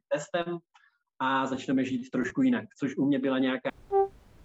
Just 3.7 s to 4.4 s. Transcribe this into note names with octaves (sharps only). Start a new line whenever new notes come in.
G4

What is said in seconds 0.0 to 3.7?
testem a začneme žít trošku jinak, což u mě byla nějaká